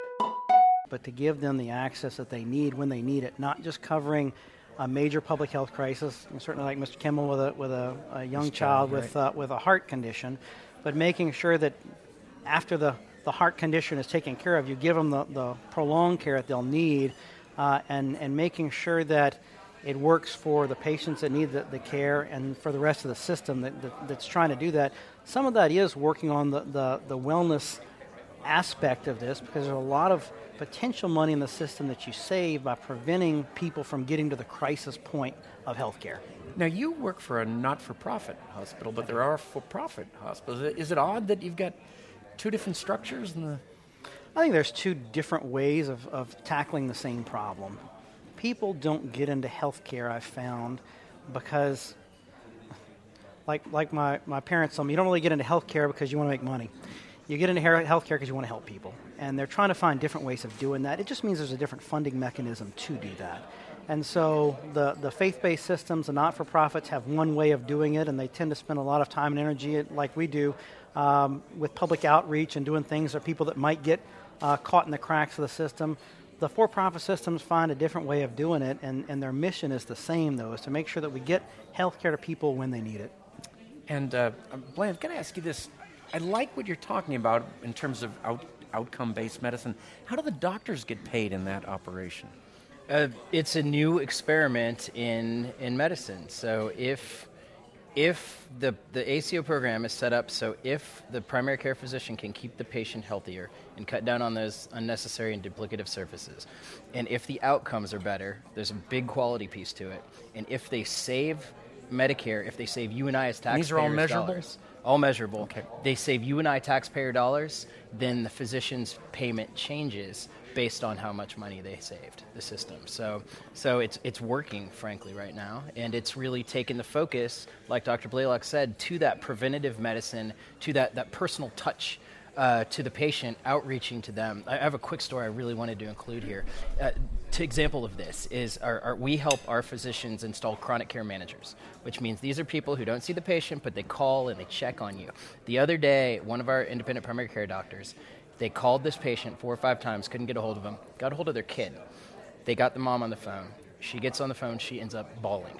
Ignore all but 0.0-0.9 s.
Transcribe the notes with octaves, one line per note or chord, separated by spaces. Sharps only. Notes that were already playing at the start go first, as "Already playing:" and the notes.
Already playing: B4
B5
F#5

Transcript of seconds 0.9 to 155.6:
but to give them the access that they need when they need it, not just covering a major public health crisis, certainly like Mr. Kimmel with a, with a, a young child, child right. with, uh, with a heart condition, but making sure that after the the heart condition is taken care of, you give them the, the prolonged care that they'll need, uh, and, and making sure that it works for the patients that need the, the care and for the rest of the system that, that, that's trying to do that. Some of that is working on the, the, the wellness aspect of this because there's a lot of potential money in the system that you save by preventing people from getting to the crisis point of healthcare. Now, you work for a not for profit hospital, but there are for profit hospitals. Is it odd that you've got two different structures in the I think there's two different ways of, of tackling the same problem. People don't get into healthcare, I've found, because like like my, my parents told me, you don't really get into healthcare because you want to make money. You get into healthcare because you want to help people. And they're trying to find different ways of doing that. It just means there's a different funding mechanism to do that. And so the, the faith based systems, the not for profits, have one way of doing it, and they tend to spend a lot of time and energy, like we do, um, with public outreach and doing things for people that might get uh, caught in the cracks of the system. The for profit systems find a different way of doing it, and, and their mission is the same, though, is to make sure that we get health care to people when they need it. And, uh, Blaine, I've got to ask you this. I like what you're talking about in terms of out, outcome based medicine. How do the doctors get paid in that operation? Uh, it's a new experiment in, in medicine. So if if the, the ACO program is set up so if the primary care physician can keep the patient healthier and cut down on those unnecessary and duplicative services, and if the outcomes are better, there's a big quality piece to it, and if they save Medicare, if they save you and I as taxpayers, these are all measurable. Dollars, all measurable. Okay. They save you and I taxpayer dollars, then the physician's payment changes based on how much money they saved the system. So so it's it's working frankly right now and it's really taken the focus like Dr. Blaylock said to that preventative medicine to that that personal touch uh, to the patient, outreaching to them. I have a quick story I really wanted to include here. Uh, to example of this is our, our, we help our physicians install chronic care managers, which means these are people who don't see the patient, but they call and they check on you. The other day, one of our independent primary care doctors they called this patient four or five times, couldn't get a hold of him, got a hold of their kid. They got the mom on the phone. She gets on the phone, she ends up bawling.